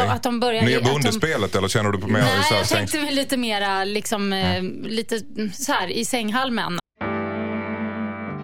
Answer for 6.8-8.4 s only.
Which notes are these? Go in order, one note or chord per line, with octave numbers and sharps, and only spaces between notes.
G2 E3 G3 A3
D3 G3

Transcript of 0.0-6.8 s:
Att, de, att de börjar... Nya att de- bondespelet eller känner du på mer Nej, så här jag tänkte mig lite mera liksom, eh, lite mm, så här i sänghalmen.